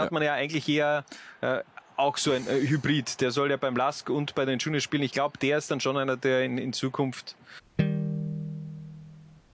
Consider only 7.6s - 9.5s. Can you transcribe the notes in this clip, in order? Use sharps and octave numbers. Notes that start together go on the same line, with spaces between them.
D#3 G3